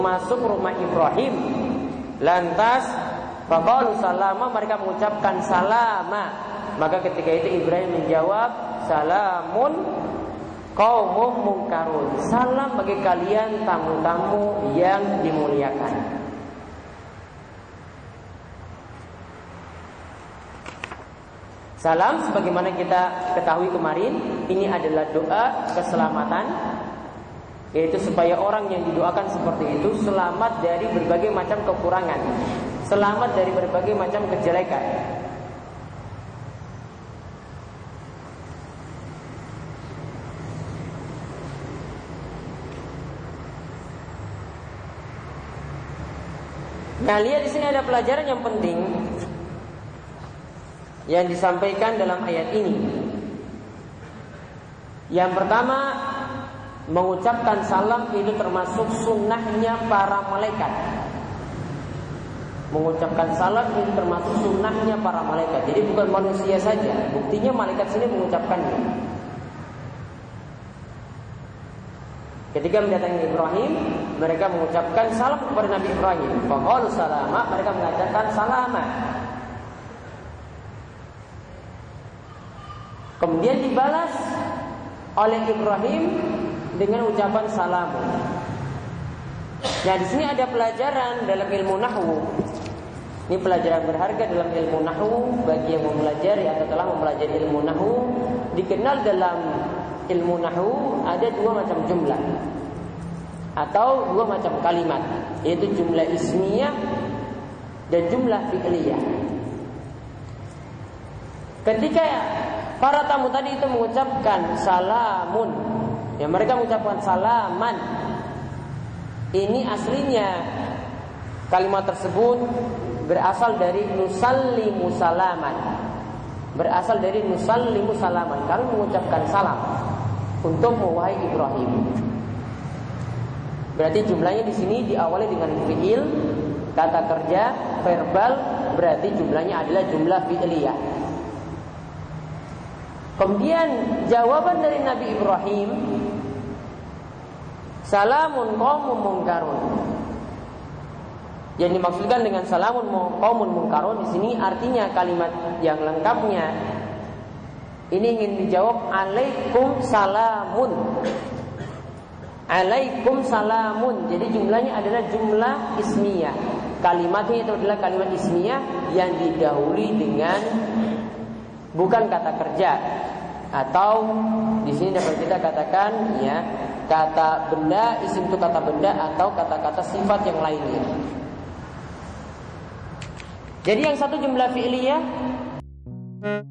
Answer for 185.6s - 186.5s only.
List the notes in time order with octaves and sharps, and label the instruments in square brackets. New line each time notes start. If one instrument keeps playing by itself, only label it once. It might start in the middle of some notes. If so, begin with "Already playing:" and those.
Already playing: [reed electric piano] C#2
B2 F#3
[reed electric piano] C#3 [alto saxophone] G#3